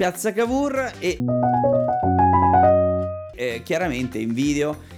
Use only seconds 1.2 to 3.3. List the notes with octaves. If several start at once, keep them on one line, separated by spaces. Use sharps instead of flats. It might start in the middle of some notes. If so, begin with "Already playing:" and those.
Already playing: B2 B3
D#5
F#5
G#5
C#5
D#5
F#5
F#2 F#3 C#4 F#5
G#5
B5
G#5
F#5
D#5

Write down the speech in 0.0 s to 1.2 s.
piazza Cavour e